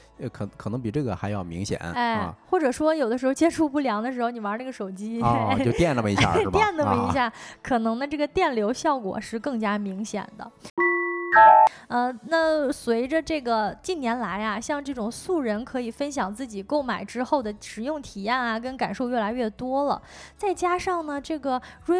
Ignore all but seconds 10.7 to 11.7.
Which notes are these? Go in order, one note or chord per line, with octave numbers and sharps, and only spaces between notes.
F4 C#6 B6
E5 A5 E6 G6 G#6 A#6
D#5 F#5 G#5 A5